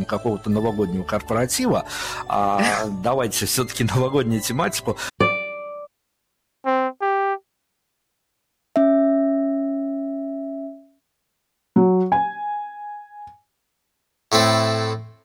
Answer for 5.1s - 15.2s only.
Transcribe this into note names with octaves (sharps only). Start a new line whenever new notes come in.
D5
C4
G4
C#4 E5
F#3
G#5
A2 A3 C4 E4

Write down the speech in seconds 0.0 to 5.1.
какого-то новогоднего корпоратива. А, давайте все-таки новогоднюю тематику.